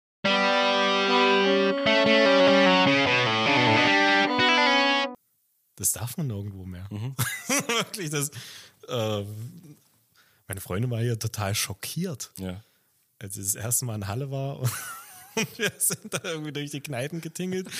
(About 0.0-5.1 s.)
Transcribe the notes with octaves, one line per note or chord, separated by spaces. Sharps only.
G3 B3
B3
C#4
A3
A3
G3
F#3
G3
F#3
C#3
B2
A2
C#3 D4
B2
A2
B2
G3
B3
F#4
E4
D4
C#4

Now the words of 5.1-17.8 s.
Das darf man nirgendwo mehr. Mhm. Wirklich, das. Äh, meine Freundin war hier total schockiert, Ja. als ich das erste Mal in Halle war. Und wir sind da irgendwie durch die Kneipen getingelt.